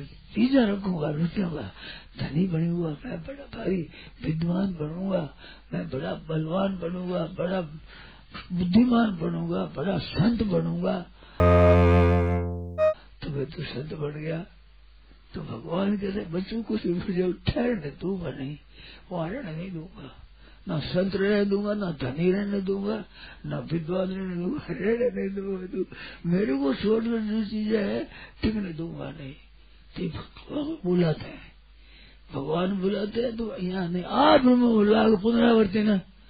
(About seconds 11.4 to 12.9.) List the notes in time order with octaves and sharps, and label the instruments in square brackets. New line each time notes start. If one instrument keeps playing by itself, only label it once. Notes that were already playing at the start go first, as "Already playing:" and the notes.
Already playing: [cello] F2 [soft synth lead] D#5
[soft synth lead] D#5